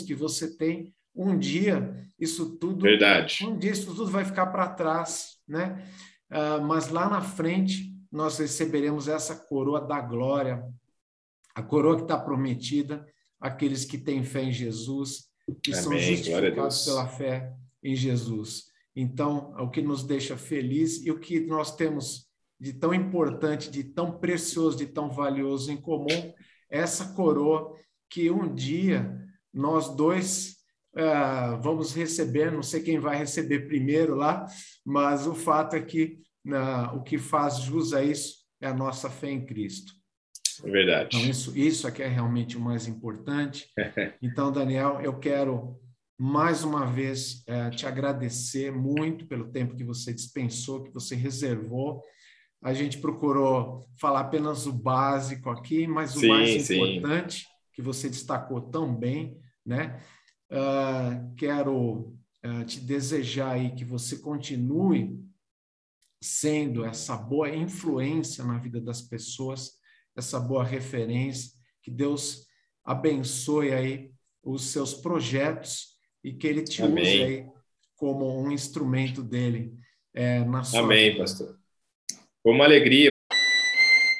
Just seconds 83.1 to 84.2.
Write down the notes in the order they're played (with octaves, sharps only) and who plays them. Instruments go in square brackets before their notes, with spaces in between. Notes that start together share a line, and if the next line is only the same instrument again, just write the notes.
[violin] B6
C7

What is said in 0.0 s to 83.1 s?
que você tem, um dia isso tudo. Verdade. Um dia isso tudo vai ficar para trás, né? Uh, mas lá na frente nós receberemos essa coroa da glória, a coroa que está prometida àqueles que têm fé em Jesus, que Amém. são justificados pela fé em Jesus. Então, é o que nos deixa feliz e o que nós temos de tão importante, de tão precioso, de tão valioso em comum, essa coroa que um dia nós dois uh, vamos receber, não sei quem vai receber primeiro lá, mas o fato é que uh, o que faz jus a isso é a nossa fé em Cristo. É verdade. Então, isso, isso aqui é realmente o mais importante. Então, Daniel, eu quero mais uma vez é, te agradecer muito pelo tempo que você dispensou, que você reservou. A gente procurou falar apenas o básico aqui, mas o sim, mais importante sim. que você destacou tão bem, né? Uh, quero uh, te desejar aí que você continue sendo essa boa influência na vida das pessoas, essa boa referência, que Deus abençoe aí os seus projetos e que ele te Amém. use aí como um instrumento dele é, na sua Amém, vida. pastor. Foi uma alegria,